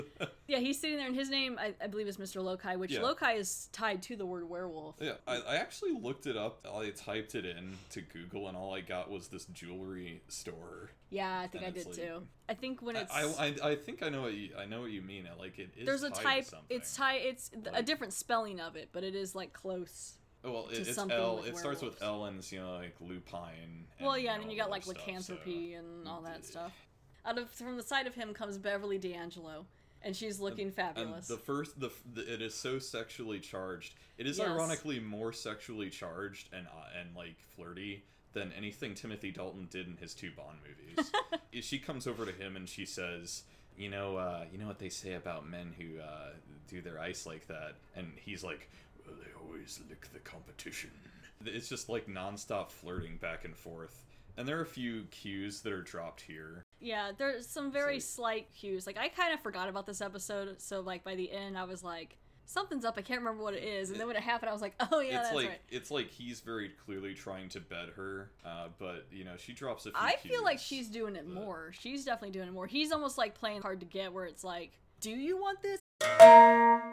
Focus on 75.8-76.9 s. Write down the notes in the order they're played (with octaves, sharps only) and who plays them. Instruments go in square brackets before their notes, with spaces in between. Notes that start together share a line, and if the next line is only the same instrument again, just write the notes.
[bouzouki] A2 D#5
[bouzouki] A#3 A#5 [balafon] E5